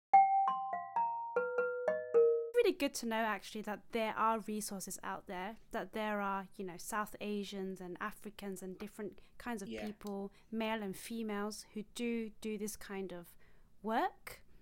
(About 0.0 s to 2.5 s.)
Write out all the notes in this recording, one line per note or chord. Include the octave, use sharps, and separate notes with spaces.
G5
C6
F5
A#5
B4
B4
D#5
A#4